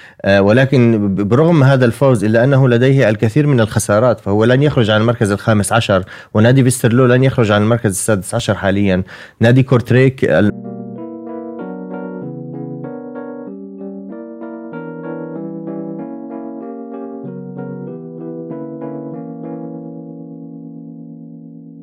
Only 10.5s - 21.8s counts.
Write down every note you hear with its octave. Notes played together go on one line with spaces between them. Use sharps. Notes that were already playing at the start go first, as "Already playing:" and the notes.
Already playing: B2 G3 A#3
B2 G3 A#3
A#3 E4 B4
A#3 E4 B4
F#3 B3 D4 F#4 A#4
F#3 B3 D4 F#4 A#4
C#3 E3 B3
C#3 E3 B3
B3 D4 A#4 C#5
B3 D4 A#4 C#5
G3 C#4 G4
G3 C#4 G4
A#3 E4 A#4 D5
A#3 E4 A#4 D5
E3 B3 D4 A#4 C#5
E3 B3 D4 A#4 C#5
E3 G3 C#4
E3 G3 C#4
A#3 C#4 E4
A#3 C#4 E4
A#3 C#4 G4
A#3 C#4 G4
C#3 F#3 B3 F#4 A#4
C#3 F#3 B3 F#4 A#4
E3 B3 E4 G4 B4
E3 B3 E4 G4 B4
D3 A#3 C#4 E4 B4
D3 A#3 C#4 E4 B4
E3 A#3 C#4
E3 A#3 C#4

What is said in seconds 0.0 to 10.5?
آه، ولكن برغم هذا الفوز إلا أنه لديه الكثير من الخسارات فهو لن يخرج عن المركز الخامس عشر ونادي فيسترلو لن يخرج عن المركز السادس عشر حاليا. نادي كورتريك